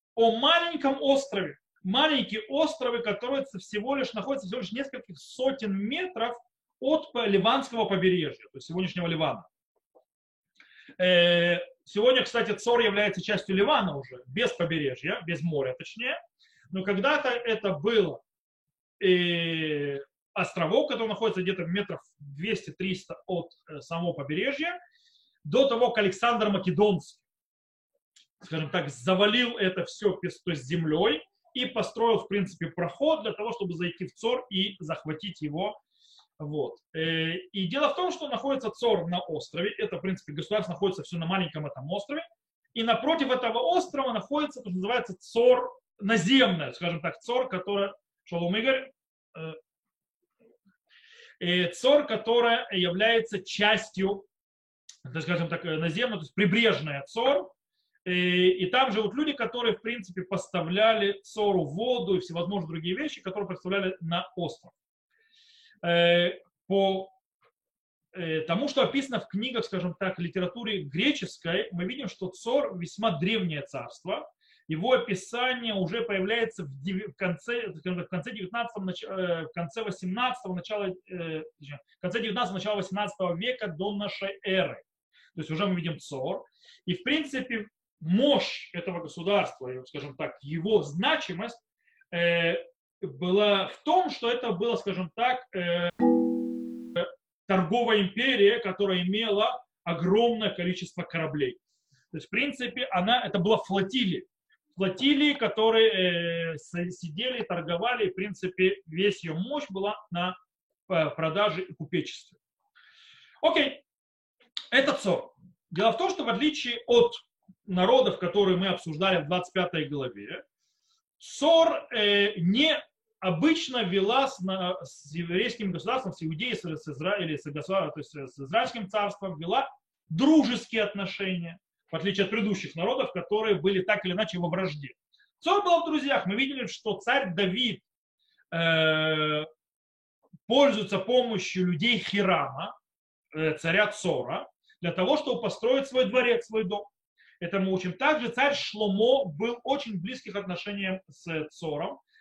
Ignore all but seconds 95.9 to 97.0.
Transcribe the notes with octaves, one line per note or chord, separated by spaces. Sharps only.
G#3 B3 E4 B4 G5 G#5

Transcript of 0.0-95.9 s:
о маленьком острове. Маленькие островы, которые всего лишь находятся всего лишь нескольких сотен метров от ливанского побережья, то есть сегодняшнего Ливана. Сегодня, кстати, Цор является частью Ливана уже, без побережья, без моря точнее. Но когда-то это было э, островов, которые находятся где-то метров 200-300 от э, самого побережья, до того, как Александр Македонский, скажем так, завалил это все то есть землей и построил, в принципе, проход для того, чтобы зайти в Цор и захватить его. Вот. Э, и дело в том, что находится Цор на острове. Это, в принципе, государство находится все на маленьком этом острове. И напротив этого острова находится то, что называется Цор наземное, скажем так, Цор, которое, Шалом Игорь, э, Э, Цор, которая является частью, скажем так, наземной, то есть прибрежная Цор. Э, и там живут люди, которые, в принципе, поставляли Цору воду и всевозможные другие вещи, которые поставляли на остров. Э, по тому, что описано в книгах, скажем так, литературе греческой, мы видим, что Цор весьма древнее царство, его описание уже появляется в конце, в конце 19 э, в конце 18 начала, э, в конце 19 начала 18 века до нашей эры. То есть уже мы видим Цор. И в принципе мощь этого государства, скажем так, его значимость э, была в том, что это было, скажем так,